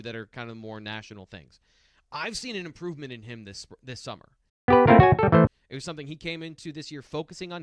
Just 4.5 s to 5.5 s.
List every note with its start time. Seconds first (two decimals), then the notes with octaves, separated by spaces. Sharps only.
4.68 B3 G4 B4
4.87 A3 A#3 C4 E4 F4 A#4
5.00 F#4 C#5 G#5
5.19 G3 A4
5.32 E3 A3 C5